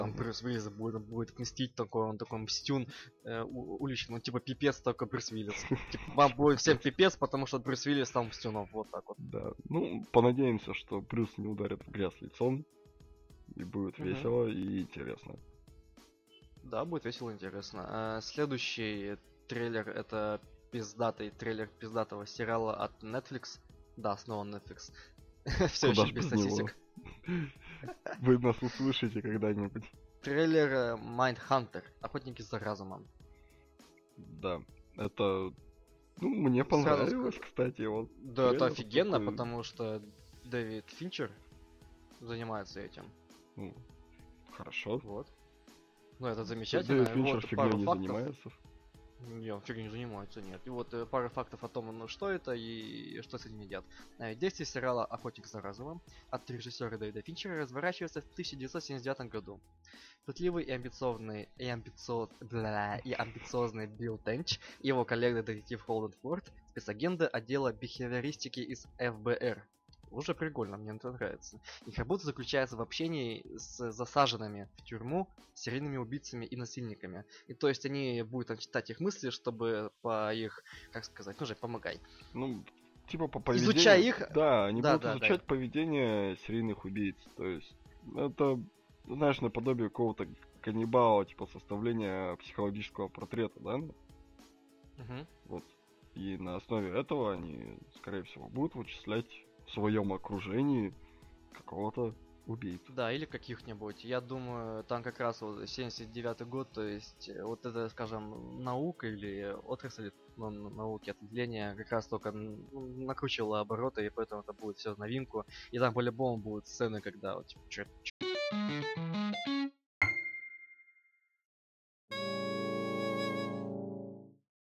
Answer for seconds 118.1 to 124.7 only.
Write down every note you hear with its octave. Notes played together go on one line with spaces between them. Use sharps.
F#4
D5
G#3
D3
A4
E3
G#3
F5
C#4
C7
A2 C#3 G3 C#5